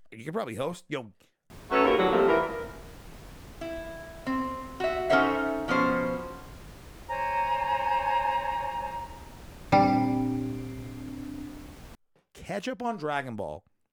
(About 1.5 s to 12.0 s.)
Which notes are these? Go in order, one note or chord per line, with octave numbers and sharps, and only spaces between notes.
F#3 A3 C#4 A4 B4
D#2 C#3 F#4 A#4
A2 D3 F#3
C3 F3 G3 A3 A#3
E3 A#4
E4
C4
F#4 E5
C#4 D#4 A4 C5 E5 F#5
B2 F3 B3 C#4 C5
C5 C#5 G#5 A#5
A#2 G3 C4 D4